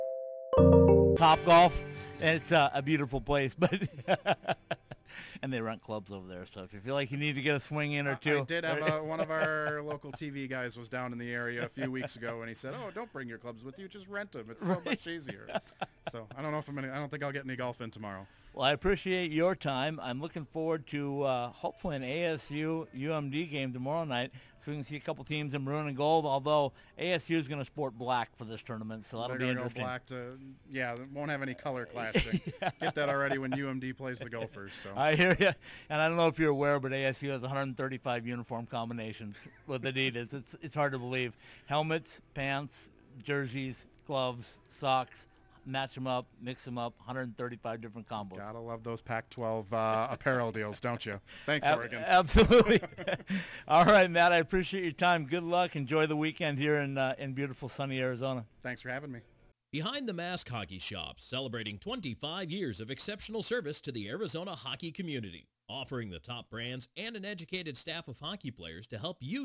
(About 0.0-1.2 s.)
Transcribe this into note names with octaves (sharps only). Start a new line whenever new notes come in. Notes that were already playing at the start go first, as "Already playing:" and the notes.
Already playing: C5 E5
C5
F2 D3 F3 C4 A#4 D5
A#4 D5
G4 A#4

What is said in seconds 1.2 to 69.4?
Top Golf. And it's uh, a beautiful place, but and they rent clubs over there. So if you feel like you need to get a swing in or two, I did have a, one of our local TV guys was down in the area a few weeks ago, and he said, "Oh, don't bring your clubs with you; just rent them. It's so Right. much easier." so I don't know if I'm gonna. I don't think I'll get any golf in tomorrow. Well, I appreciate your time. I'm looking forward to uh, hopefully an ASU UMD game tomorrow night, so we can see a couple teams in maroon and gold. Although ASU is going to sport black for this tournament, so that'll They're be gonna go black to yeah. Won't have any color clashing. Get that already when UMD plays the Gophers. So I hear you, and I don't know if you're aware, but ASU has 135 uniform combinations with Adidas. It's it's hard to believe. Helmets, pants, jerseys, gloves, socks. Match them up, mix them up. 135 different combos. gotta love those Pac-12 uh, apparel deals, don't you? Thanks, Ab- Oregon. Absolutely. All right, Matt. I appreciate your time. Good luck. Enjoy the weekend here in uh, in beautiful sunny Arizona. Thanks for having me. Behind the Mask Hockey Shops, celebrating 25 years of exceptional service to the Arizona hockey community, offering the top brands and an educated staff of hockey players to help you